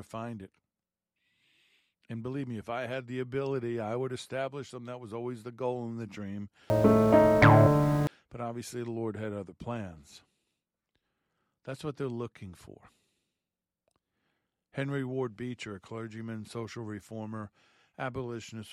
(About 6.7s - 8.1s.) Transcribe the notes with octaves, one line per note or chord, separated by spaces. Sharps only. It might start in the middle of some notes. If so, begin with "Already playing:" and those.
Already playing: A2 D#4
A3
D#4
A2 D3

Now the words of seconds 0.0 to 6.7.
find it. And believe me, if I had the ability, I would establish them. That was always the goal and the dream.